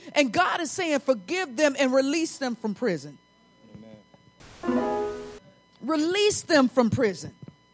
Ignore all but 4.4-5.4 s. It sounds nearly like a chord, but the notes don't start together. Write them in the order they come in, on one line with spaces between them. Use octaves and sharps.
F4 B3 B4 D#5 G#4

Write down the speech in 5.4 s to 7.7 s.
Release them from prison.